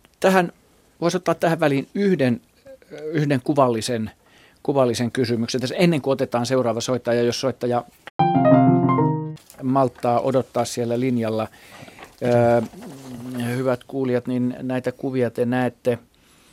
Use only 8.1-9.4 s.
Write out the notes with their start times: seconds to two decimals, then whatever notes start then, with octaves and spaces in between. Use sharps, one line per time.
8.19 F3 G5
8.35 C3 F5
8.45 D#5
8.51 C3 F5
8.67 F3
8.83 C3
8.89 C6
8.98 D#3 A#5